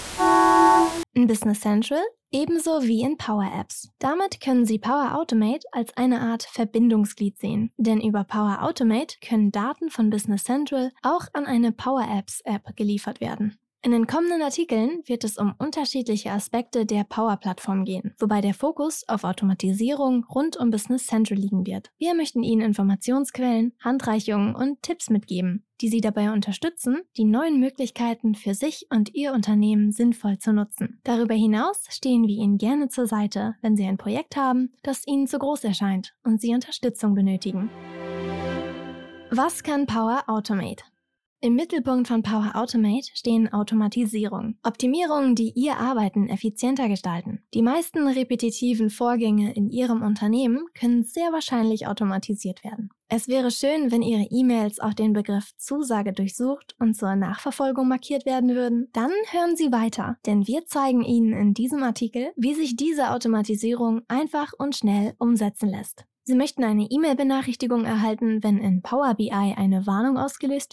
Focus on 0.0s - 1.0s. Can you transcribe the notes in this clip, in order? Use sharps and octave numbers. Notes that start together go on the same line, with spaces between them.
E4 F#4 A5